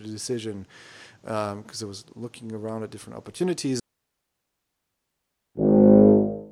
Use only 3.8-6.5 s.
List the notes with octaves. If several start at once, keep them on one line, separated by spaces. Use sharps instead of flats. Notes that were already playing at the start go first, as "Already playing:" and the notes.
G#1